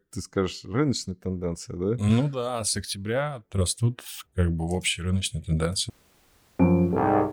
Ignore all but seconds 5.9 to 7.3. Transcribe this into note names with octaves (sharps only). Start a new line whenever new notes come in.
F#2 F3 D7
C2 G#2 A4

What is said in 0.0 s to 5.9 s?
ты скажешь, рыночная тенденция, да? Ну да, с октября растут как бы в общей рыночной тенденции.